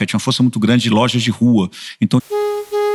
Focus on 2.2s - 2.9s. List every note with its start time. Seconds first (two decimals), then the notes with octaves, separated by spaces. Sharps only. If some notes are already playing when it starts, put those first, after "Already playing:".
2.30 G#4
2.71 G#4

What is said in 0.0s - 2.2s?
tinha uma força muito grande de lojas de rua, então